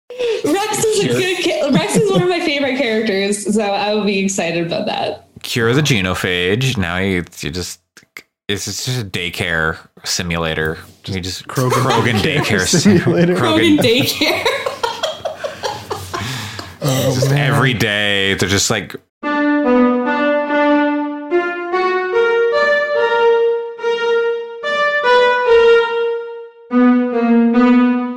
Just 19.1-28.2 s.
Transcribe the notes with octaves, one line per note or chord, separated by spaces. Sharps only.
D4
B3
D4
D4
F4
F#4
A#4
D5
A#4
A#4
D5
B4
A#4
B3
A#3
B3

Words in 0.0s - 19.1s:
Wrex is a good. Ca- Wrex is one of my favorite characters, so I will be excited about that. Cure the genophage. Now you you just it's just a daycare simulator. You just Krogan Krogan, daycare daycare simulator. Krogan Krogan daycare. Oh, just every day they're just like